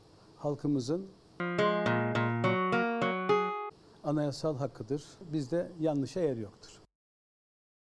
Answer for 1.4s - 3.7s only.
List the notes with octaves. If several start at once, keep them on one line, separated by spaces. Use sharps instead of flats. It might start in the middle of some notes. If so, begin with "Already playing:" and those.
Already playing: F3
G#3
A#2
A#2
F#3
A#3
F#3
G#4